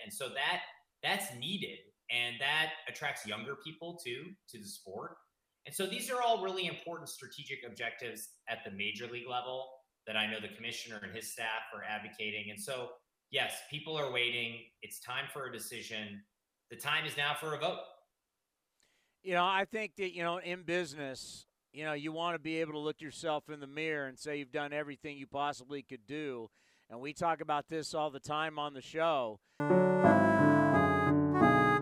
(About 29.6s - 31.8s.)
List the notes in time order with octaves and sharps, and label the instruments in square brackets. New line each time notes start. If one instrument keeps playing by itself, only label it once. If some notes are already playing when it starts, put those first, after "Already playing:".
Already playing: [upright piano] D3 [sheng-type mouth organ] D4
[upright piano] F#3
[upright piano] G#1 [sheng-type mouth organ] E4
[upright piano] D3
[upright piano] F#2 [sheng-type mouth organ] G#4
[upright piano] D3
[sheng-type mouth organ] F#4
[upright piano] B1 [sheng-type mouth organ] G#4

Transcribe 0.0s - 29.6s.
And so that that's needed and that attracts younger people too to the sport. And so these are all really important strategic objectives at the major league level that I know the commissioner and his staff are advocating. And so yes, people are waiting. It's time for a decision. The time is now for a vote. You know, I think that, you know, in business, you know, you want to be able to look yourself in the mirror and say you've done everything you possibly could do. And we talk about this all the time on the show.